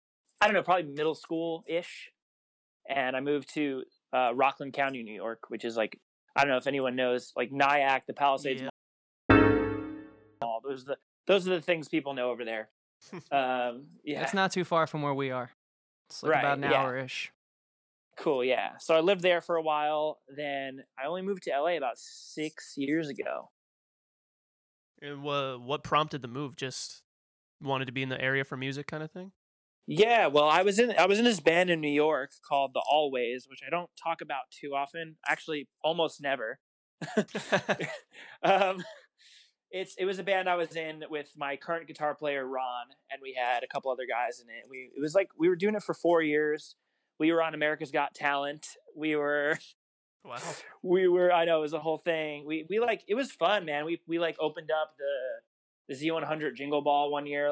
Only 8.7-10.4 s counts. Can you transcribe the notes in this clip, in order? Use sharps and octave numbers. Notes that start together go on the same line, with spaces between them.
A#1 G#2 C#4 D#4 A4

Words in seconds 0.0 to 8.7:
i don't know probably middle school ish and i moved to uh, rockland county new york which is like i don't know if anyone knows like nyack the palisades Yep.